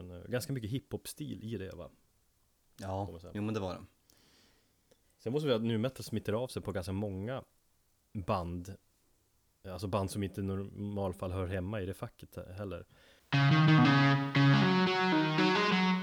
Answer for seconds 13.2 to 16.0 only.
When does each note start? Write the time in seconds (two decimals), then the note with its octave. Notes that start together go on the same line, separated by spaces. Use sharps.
13.34 C#3
13.51 D#3
13.68 D#3
13.78 B2
13.85 C#3
14.36 C#3
14.53 G#3
14.62 F#3
14.87 F#3
15.12 D#3
15.38 F#3
15.55 G#3
15.72 F#3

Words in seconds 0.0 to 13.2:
Men eh, ganska mycket hiphop-stil i det va Ja, säga. jo men det var det. Sen måste vi ha att nu metal smittar av sig på ganska många band Alltså band som inte i normalfall hör hemma i det facket heller.